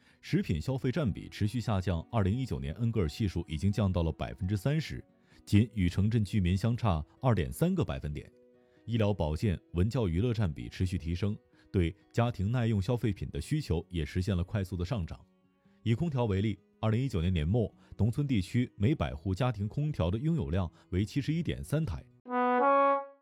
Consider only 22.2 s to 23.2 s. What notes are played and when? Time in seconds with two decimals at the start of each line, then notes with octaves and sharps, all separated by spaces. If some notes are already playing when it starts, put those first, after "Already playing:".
22.29 B3
22.61 C#4